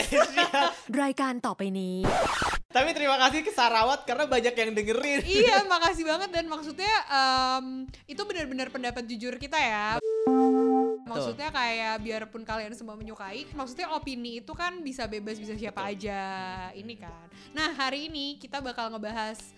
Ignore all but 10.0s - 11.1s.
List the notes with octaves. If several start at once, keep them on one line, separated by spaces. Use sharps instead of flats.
A4
C4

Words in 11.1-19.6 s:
Betul. Maksudnya kayak biarpun kalian semua menyukai, maksudnya opini itu kan bisa bebas bisa siapa aja ini kan. Nah, hari ini kita bakal ngebahas